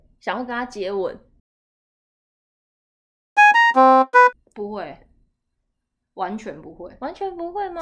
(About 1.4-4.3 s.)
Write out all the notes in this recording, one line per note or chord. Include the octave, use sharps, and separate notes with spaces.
G#5
A#5
C4
B4